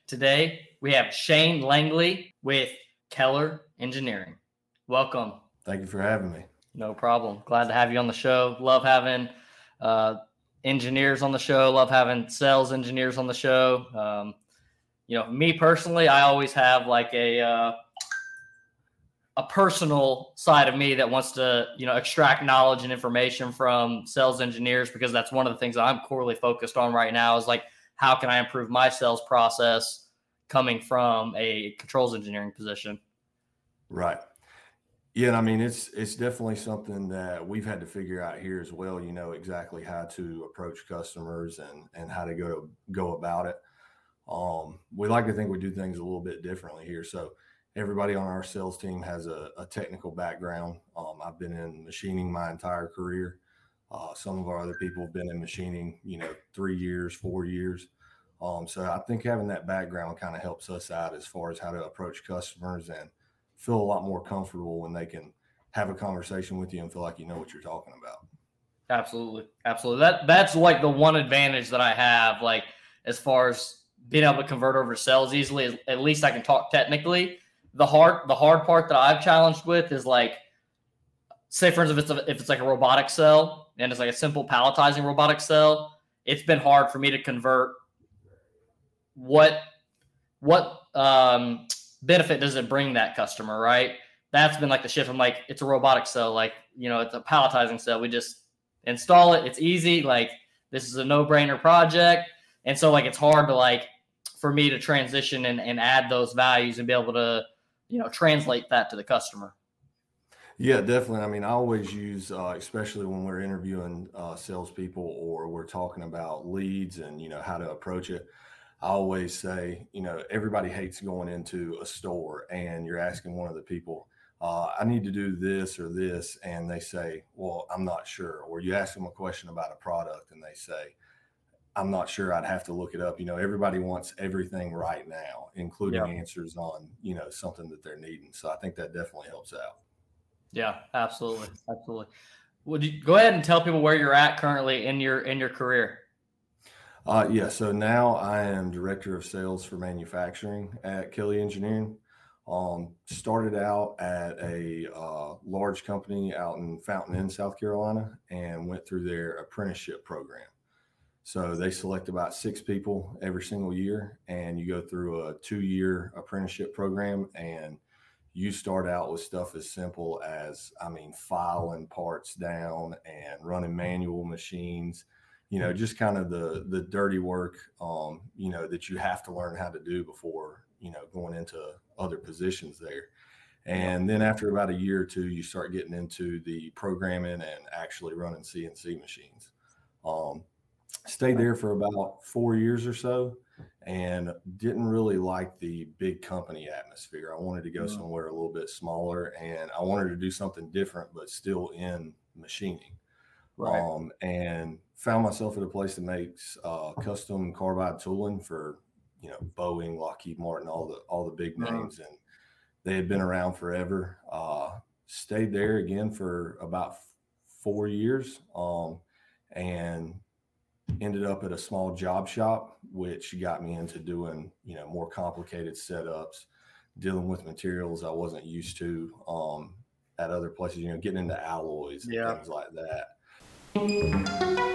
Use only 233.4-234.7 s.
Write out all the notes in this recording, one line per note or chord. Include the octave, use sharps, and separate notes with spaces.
G#3
D#7
D#2
G2
F5
F#4
B4